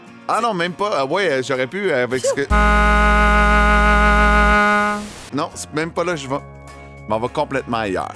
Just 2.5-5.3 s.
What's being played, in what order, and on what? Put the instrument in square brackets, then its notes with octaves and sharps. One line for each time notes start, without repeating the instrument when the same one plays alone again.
[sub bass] A1 [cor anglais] G#3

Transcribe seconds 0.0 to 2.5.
Ah non, même pas. Ah ouais, euh, j'aurais pu euh, avec ce que.